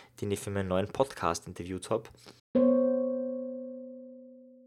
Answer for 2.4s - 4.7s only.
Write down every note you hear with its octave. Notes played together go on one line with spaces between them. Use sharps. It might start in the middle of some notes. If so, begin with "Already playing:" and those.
B3 C5 C#5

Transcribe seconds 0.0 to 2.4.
den ich für meinen neuen Podcast interviewt habe,